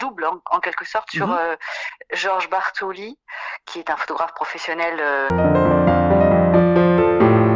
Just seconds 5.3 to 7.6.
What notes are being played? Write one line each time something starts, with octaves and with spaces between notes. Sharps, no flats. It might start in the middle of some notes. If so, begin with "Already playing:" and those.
Already playing: F2 A#4
D#5
D3
C5
F2
D5
F2 F5
G3
D#5
F2
F3 D5
F3 C5
F3 A4
A2 G4